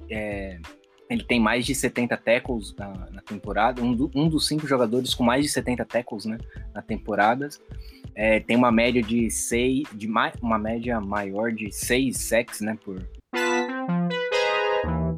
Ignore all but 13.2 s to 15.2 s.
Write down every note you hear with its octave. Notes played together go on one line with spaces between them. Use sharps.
B3 F4 B4 A5 B6
C4
F3
B4
G#4 B4 C5 D#5 G#5 A#5
D#2 E3